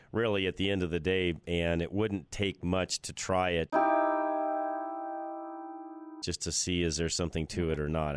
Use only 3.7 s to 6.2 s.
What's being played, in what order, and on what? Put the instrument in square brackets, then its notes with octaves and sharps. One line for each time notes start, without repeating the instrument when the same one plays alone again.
[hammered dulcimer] D#4 E4 G4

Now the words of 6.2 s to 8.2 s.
just to see is there something to it or not.